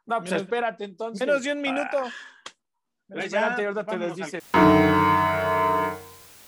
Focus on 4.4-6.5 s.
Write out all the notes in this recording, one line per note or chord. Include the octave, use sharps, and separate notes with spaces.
F#2 D3 D#3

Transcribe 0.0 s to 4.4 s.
No, pues Menos- espérate entonces. Menos de un minuto. Ah, Pues espérate, ahorita te desdices.